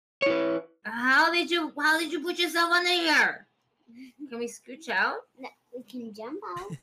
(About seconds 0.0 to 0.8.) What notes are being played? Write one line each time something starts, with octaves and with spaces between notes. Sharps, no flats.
E4 B4 C#5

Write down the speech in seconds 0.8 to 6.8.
How did you? How did you put yourself under here? Can we scooch out? We can jump out.